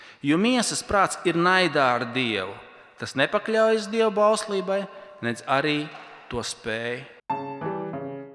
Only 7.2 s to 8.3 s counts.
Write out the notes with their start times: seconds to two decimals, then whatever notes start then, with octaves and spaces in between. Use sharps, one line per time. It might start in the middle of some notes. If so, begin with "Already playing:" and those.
7.30 C#3 A5
7.61 E3 G3
7.93 C#3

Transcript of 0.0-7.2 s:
Jo miesas prāts ir naidā ar Dievu Tas nepakļaujas Dieva bauslībai, nedz arī to spēj.